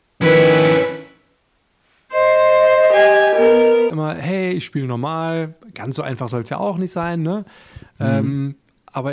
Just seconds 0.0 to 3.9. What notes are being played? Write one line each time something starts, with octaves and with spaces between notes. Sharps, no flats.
D#3 F3 C#4 E4 B4
C5 D#5
G4 G#5
B3 A#4